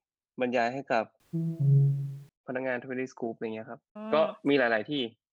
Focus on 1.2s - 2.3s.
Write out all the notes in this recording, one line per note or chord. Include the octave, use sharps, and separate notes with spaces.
E3
C#3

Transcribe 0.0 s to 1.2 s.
บรรยายให้กับ